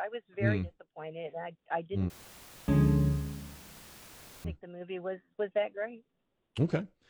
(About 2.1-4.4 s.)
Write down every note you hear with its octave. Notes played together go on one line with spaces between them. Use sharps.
D2 D3 F3 G#3 C#4